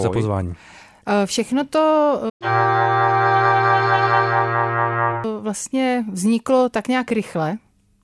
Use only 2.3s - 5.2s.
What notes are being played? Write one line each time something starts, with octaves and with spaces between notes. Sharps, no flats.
A#2 G4